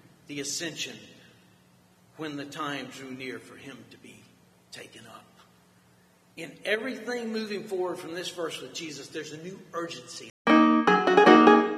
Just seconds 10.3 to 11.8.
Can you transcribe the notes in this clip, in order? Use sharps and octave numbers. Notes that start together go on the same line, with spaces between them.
A#3 D#4
F#3 G#4
F#4
G#4
A#3 D#4 F#4
G#4